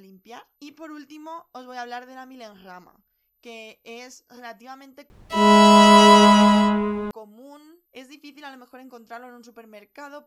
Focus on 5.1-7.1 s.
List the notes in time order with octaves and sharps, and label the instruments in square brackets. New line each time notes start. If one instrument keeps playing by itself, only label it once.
[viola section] G#3 [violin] E5 B5